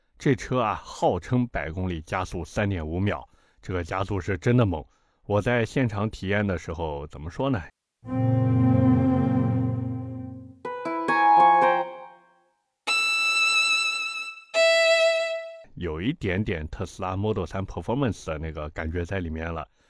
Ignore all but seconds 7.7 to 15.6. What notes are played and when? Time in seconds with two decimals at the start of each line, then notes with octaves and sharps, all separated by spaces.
8.08 F#2 A#2 C#3 A#3 C4
10.65 B4
10.85 E4
11.08 G#5 A#5 C#6
11.37 F3 C#6
11.61 C5 G5 A#5
12.88 E6
14.54 E5